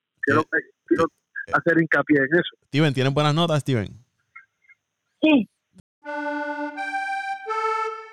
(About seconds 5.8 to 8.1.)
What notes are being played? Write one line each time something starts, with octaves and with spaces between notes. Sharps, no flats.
D4
G5
A4